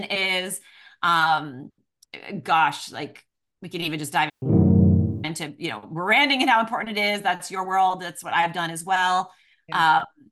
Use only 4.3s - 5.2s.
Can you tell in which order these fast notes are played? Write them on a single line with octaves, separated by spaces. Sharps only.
C3 D#3 A2 F#2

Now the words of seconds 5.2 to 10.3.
into, you know, branding and how important it is. That's your world. That's what I've done as well. Yeah. Um,